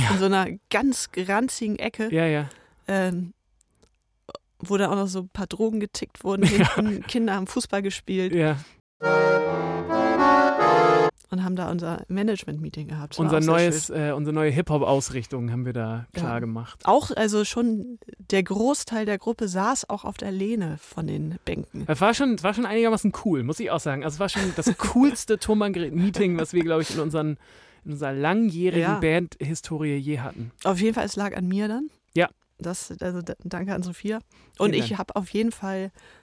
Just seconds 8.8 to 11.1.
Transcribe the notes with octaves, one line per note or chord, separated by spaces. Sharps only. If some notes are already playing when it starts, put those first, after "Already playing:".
D#3 F#3 A#4
F2 E3
F2 A2 E4
C#4 D4 F#4
D3 E3 A#3 F4 G#4 A4